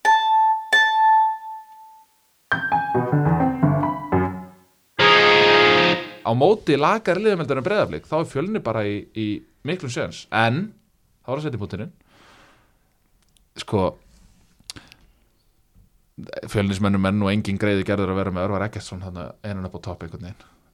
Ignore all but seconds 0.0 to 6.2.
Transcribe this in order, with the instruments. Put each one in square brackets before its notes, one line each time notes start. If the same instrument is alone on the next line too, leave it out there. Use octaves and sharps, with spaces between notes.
[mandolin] A5
A5
[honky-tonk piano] G6
G#5
B2
D3
E2
C4
G1
B5
F#2
[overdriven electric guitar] F3 D#4 [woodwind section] G#4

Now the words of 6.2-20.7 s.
á móti lagar liðmeldur en breyðaflik, þá er fjölni bara í, í miklum séns, en þá er að setja punktininn sko fjölnismennum menn og engin greiði gerður að vera með Örvar Eggertsson þannig einan upp á topp einhvern veginn.